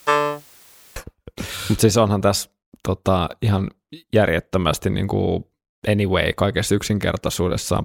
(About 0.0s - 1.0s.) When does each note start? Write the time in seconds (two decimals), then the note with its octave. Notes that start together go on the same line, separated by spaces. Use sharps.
0.08 D3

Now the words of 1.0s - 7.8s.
Mutta siis onhan tässä tota, ihan järjettömästi niin kuin anyway, kaikessa yksinkertaisuudessaan